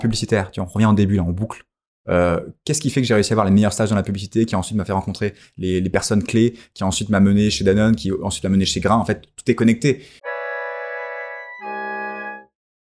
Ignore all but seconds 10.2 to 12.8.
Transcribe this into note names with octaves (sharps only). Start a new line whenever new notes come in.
B4 C#5 D5 E5 G#5 B5
C2 G#3 G4 G#5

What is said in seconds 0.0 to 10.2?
publicitaires. Tu on revient en début là, en boucle. euh, qu'est-ce qui fait que j'ai réussi à avoir les meilleurs stages dans la publicité, qui ensuite m'a fait rencontrer les, personnes clés, qui ensuite m'a mené chez Danone, qui ensuite m'a mené chez Grain. En fait, tout est connecté.